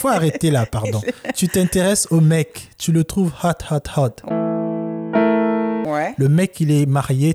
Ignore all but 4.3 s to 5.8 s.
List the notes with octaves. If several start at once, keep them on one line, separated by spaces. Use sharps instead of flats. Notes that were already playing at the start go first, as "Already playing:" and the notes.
Already playing: E3 A3 E4
A3 E4 A#4